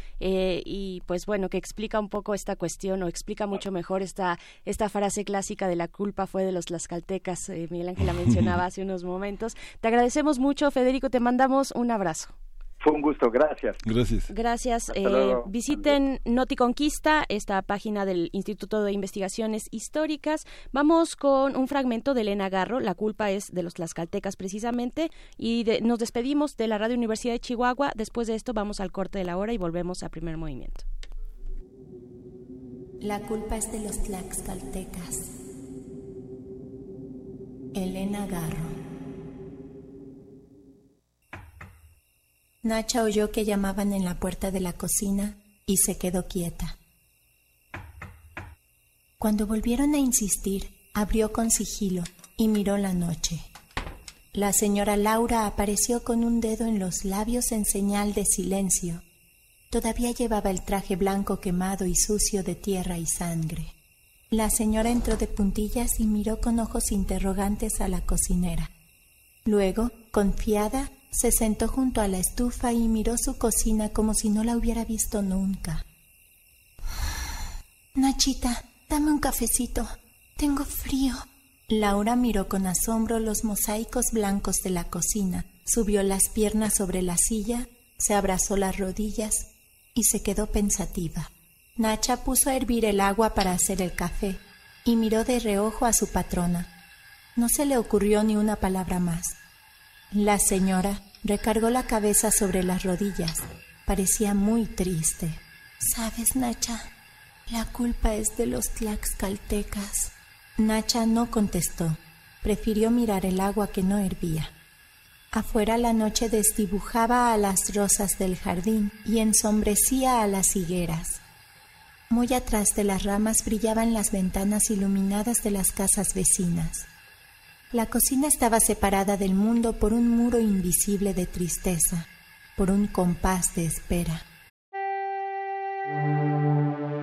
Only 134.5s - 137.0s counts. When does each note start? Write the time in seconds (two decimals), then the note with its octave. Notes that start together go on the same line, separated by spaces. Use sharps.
134.74 G4
135.84 D3